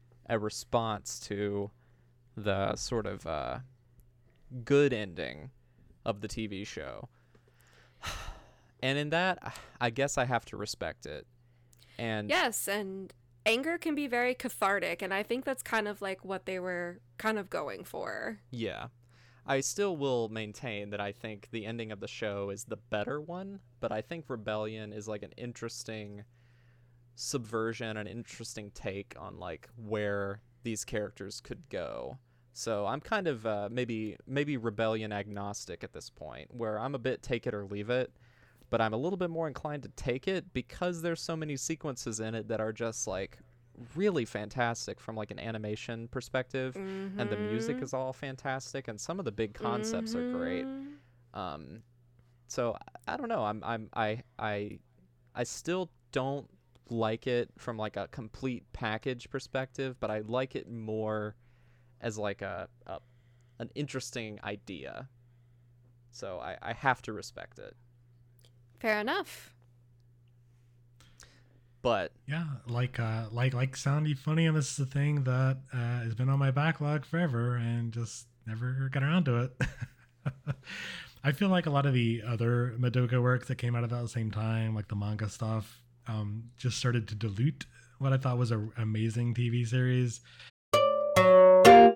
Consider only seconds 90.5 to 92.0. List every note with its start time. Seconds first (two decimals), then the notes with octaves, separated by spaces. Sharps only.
90.74 D5
91.16 F#3
91.65 A#3 F4 G4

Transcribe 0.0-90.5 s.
a response to the sort of uh, good ending of the TV show. And in that, I guess I have to respect it. And Yes, and anger can be very cathartic, and I think that's kind of like what they were kind of going for. Yeah. I still will maintain that I think the ending of the show is the better one, but I think Rebellion is like an interesting subversion, an interesting take on like where these characters could go. So I'm kind of uh, maybe maybe Rebellion agnostic at this point, where I'm a bit take it or leave it, but I'm a little bit more inclined to take it because there's so many sequences in it that are just like really fantastic from like an animation perspective and the music is all fantastic and some of the big concepts are great. Um so I- i don't know i'm i'm i i i still don't like it from like a complete package perspective but i like it more as like a, a an interesting idea. So i i have to respect it. Fair enough. But Yeah, like uh, like like soundy funny, and this is a thing that uh, has been on my backlog forever, and just never got around to it. I feel like a lot of the other Madoka work that came out about the same time, like the manga stuff, um, just started to dilute what I thought was an amazing TV series,